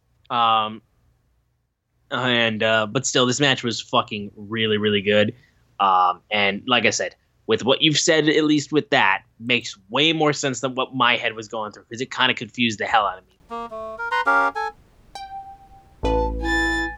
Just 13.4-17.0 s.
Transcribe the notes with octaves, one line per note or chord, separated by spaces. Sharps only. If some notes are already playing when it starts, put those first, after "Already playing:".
A#3
A3
A#4
B4 A#5 C6
C#4 G4 A#4 F5
A4 G#5
G5
A1 B4 A5
E4 G#5 A6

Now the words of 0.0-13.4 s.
ha. Um, and uh, but still, this match was fucking really, really good. Um, and like I said, with what you've said, at least with that, makes way more sense than what my head was going through because it kind of confused the hell out of me.